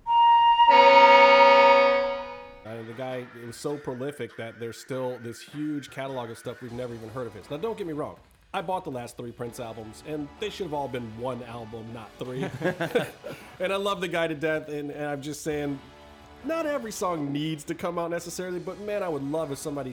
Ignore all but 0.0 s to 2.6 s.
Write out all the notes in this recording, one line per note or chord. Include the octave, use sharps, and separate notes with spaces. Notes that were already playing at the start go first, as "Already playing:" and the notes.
A#5
B3 C#4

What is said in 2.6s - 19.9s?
I mean, the guy it was so prolific that there's still this huge catalog of stuff we've never even heard of his. Now, don't get me wrong. I bought the last three Prince albums, and they should have all been one album, not three. and I love the guy to death, and, and I'm just saying, not every song needs to come out necessarily, but man, I would love if somebody